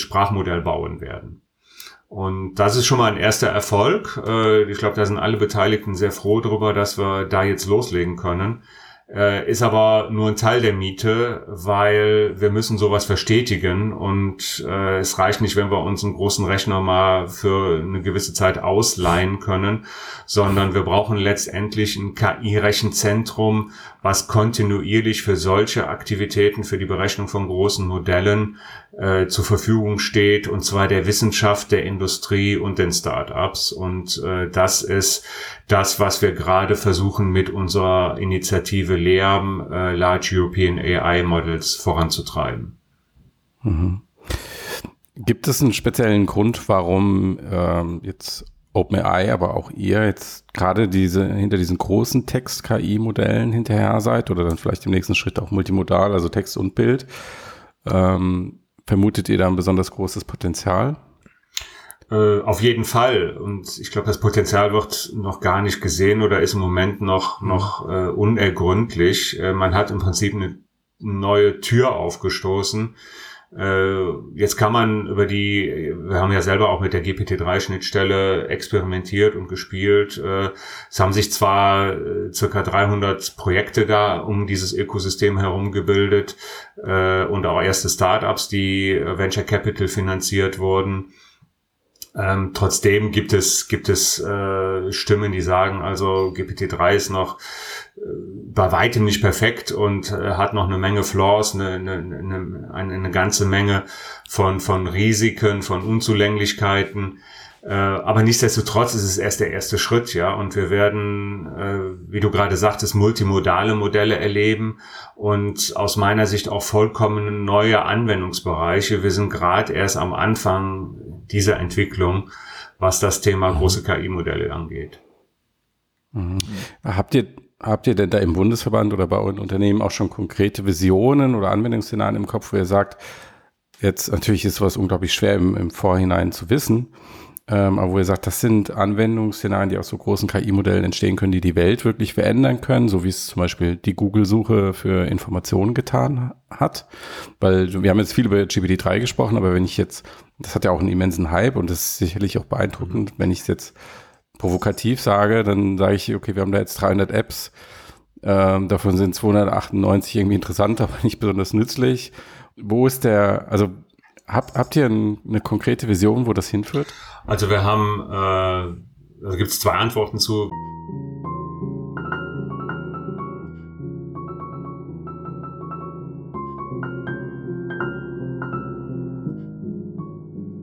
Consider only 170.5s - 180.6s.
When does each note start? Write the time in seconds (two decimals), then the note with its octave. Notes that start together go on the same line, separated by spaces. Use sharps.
170.51 E2 A#5
170.88 C#3 G3
171.24 E2 C6
171.61 C#3 G3
171.96 E2 F6
172.05 E6
172.12 F6
172.33 C#3 G3
172.50 C#6
172.60 E6
172.69 E2 F6
172.94 E6
173.06 C#3 G3
173.18 C#6
173.43 E2
173.79 C#3 F3
174.15 E2 C#6
174.28 E6
174.40 C#6
174.52 C#3 F3 E6
174.65 C#6
174.88 E2
175.07 E6
175.25 C#3 F3 E6
175.43 E6
175.61 E2 C#6
175.71 E6
175.81 C#6
175.97 C#3 F3
176.34 C#2 C6
176.58 C#6
176.71 C3 F3
176.83 F6
177.07 C#2 G6
177.43 C3 F3
177.70 G6
177.80 C#2 F6
178.16 C3 F3
178.42 F6
178.53 C#2 E6
178.89 C3 F3
179.26 G#1
179.62 G2 F3 G#3
179.98 G#1 C#6
180.35 G2 F3 G#3